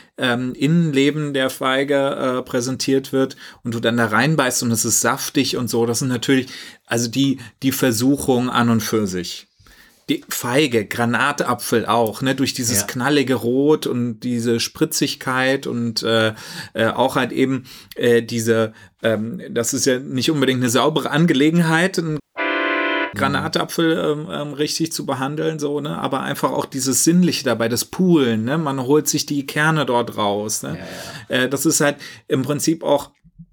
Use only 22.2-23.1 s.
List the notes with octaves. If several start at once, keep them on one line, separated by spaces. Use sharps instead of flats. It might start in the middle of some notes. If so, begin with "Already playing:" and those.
D4 E4 F4 G4 B4 C5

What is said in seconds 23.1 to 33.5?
Granatapfel ähm, ähm, richtig zu behandeln, so, ne, aber einfach auch dieses Sinnliche dabei, das Poolen, ne, man holt sich die Kerne dort raus, ne, ja, ja. Äh, das ist halt im Prinzip auch